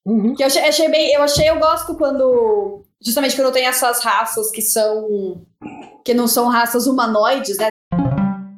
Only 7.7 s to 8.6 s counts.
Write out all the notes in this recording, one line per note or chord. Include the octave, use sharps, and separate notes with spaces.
F3
C#4
C3
C#3
G3